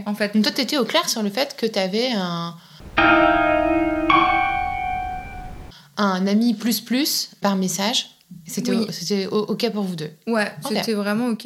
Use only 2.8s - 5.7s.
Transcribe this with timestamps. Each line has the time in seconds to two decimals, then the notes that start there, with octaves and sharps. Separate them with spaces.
2.98 D#4 E4 D#5 F5 G5
4.10 F#5 G5 C#6